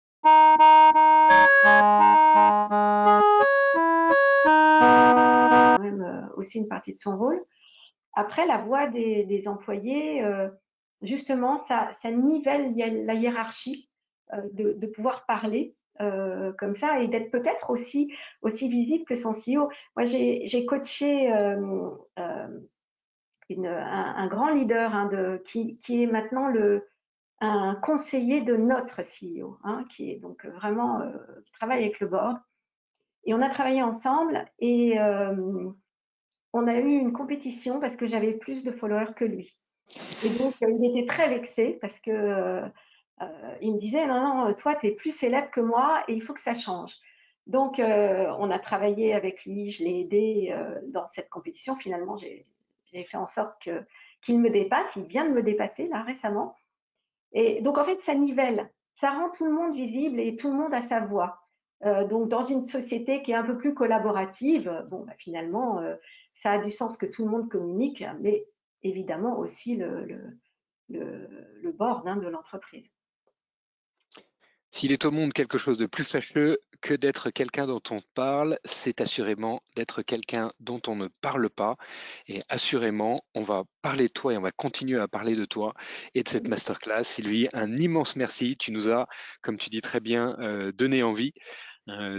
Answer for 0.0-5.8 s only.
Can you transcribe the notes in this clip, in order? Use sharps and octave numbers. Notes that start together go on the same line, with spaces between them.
D#4
D#4
D#4
C#5
G#3
D#4
G#3
G#3
G#4
C#5
E4
C#5
D#4
B3
D#4
B3